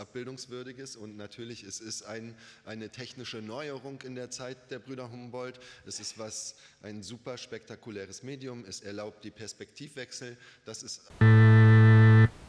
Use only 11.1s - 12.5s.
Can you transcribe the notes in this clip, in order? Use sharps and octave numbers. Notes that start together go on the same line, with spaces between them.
A2